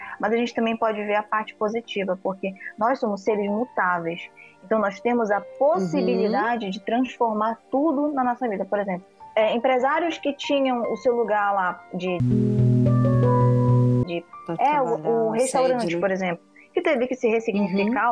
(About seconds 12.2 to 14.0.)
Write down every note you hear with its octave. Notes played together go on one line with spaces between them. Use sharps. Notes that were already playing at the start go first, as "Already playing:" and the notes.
Already playing: B2
G#3
B2
B2 D5
C#5
B2
B4
B2
B2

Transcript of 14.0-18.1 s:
de é, o, o restaurante, né? por exemplo que teve que se ressignificar, uhum.